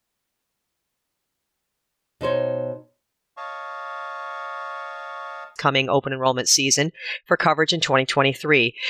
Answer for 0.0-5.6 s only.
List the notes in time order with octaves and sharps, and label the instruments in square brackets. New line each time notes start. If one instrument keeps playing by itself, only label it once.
[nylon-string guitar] B2 D#4 C5 C#5
[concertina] C#5 D#5 F5 A5 C#6